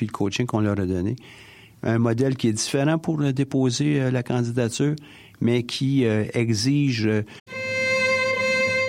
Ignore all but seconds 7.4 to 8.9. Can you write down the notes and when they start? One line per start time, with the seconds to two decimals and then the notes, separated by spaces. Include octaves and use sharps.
7.52 C5
8.36 C5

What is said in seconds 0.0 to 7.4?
le coaching qu'on leur a donné. Un modèle qui est différent pour déposer la candidature, mais qui exige